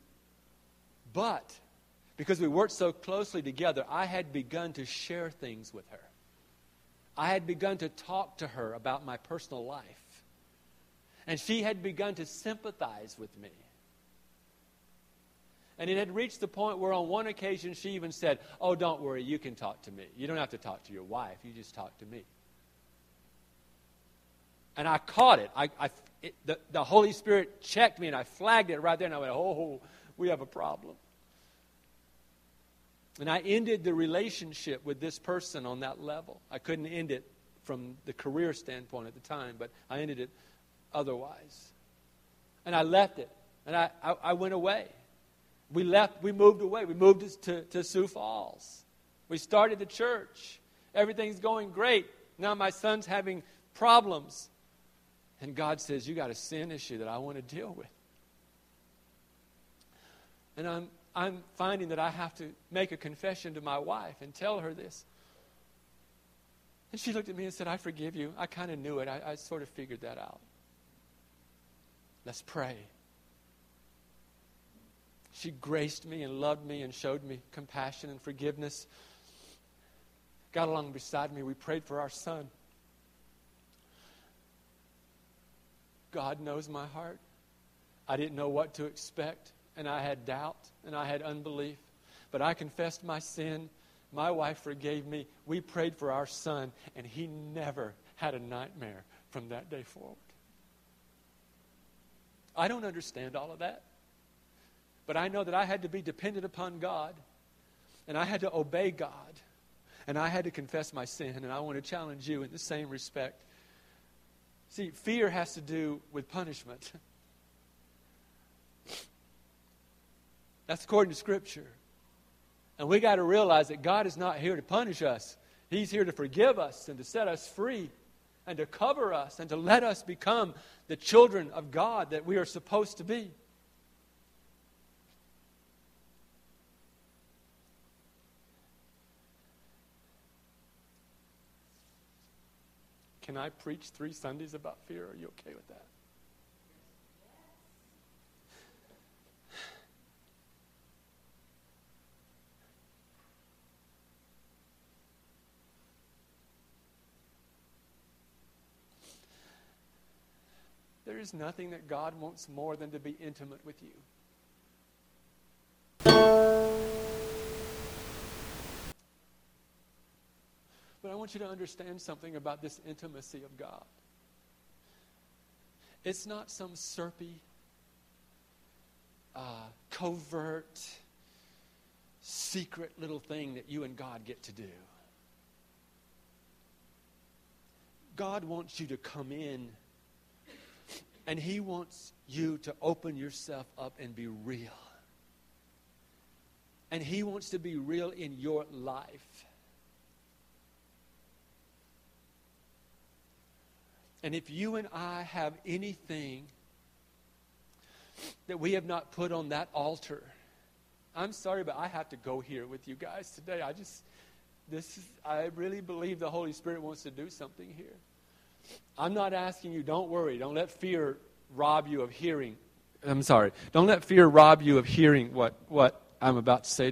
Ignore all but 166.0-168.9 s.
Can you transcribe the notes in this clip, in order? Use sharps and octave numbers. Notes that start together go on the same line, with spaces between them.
A3 C#6